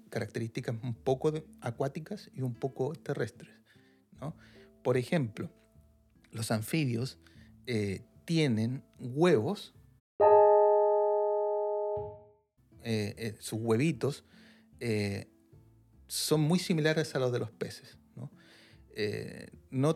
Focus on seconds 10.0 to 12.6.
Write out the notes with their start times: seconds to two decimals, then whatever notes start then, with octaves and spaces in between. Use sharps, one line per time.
10.20 G#4 D#5 G#5 A5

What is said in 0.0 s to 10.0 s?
características un poco acuáticas y un poco terrestres. ¿no? Por ejemplo, los anfibios tienen huevos,